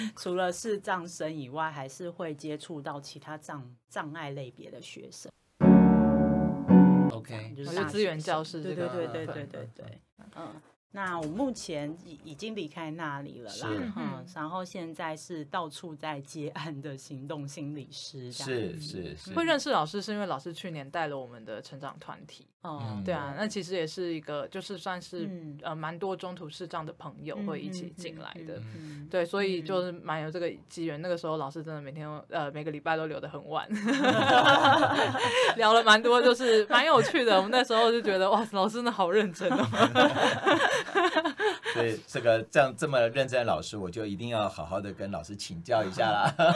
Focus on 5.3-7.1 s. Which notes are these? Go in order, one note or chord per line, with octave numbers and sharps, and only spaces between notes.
D#2 D3 F#3 A3 C#4
C#3 F#3 B3 D4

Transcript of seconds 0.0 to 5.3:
除了视障生以外，还是会接触到其他障障碍类别的学生。